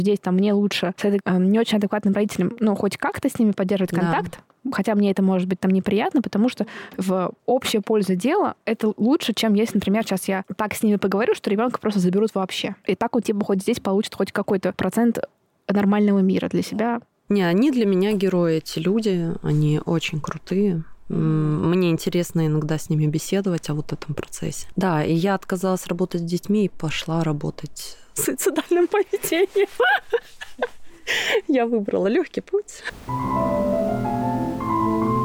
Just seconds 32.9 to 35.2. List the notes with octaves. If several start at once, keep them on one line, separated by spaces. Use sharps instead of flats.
C3 B5
C6
C2
B5
E5
B3 D5
G#3
G#3 E5
B2 F5
B2 G#5
C4 A5
E3
A2
C6
A2 B5
A3
B2 C6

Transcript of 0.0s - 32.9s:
здесь там мне лучше с этой, э, не очень адекватным родителем, ну, хоть как-то с ними поддерживать контакт, да. хотя мне это может быть там неприятно, потому что в общее пользу дела это лучше, чем если, например, сейчас я так с ними поговорю, что ребенка просто заберут вообще. И так вот типа хоть здесь получит хоть какой-то процент нормального мира для себя. Не, они для меня герои, эти люди, они очень крутые. Мне интересно иногда с ними беседовать о вот этом процессе. Да, и я отказалась работать с детьми и пошла работать с суицидальным поведением. Я выбрала легкий путь.